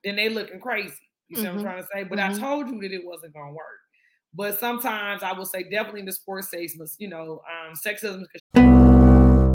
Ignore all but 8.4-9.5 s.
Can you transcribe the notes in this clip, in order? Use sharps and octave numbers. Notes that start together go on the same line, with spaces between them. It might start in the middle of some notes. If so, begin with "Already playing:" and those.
C2 B3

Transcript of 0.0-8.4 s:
then they looking crazy. You see what. I'm trying to say? But Mhm. I told you that it wasn't going to work. But sometimes I will say definitely in the sports space, you know, um, sexism could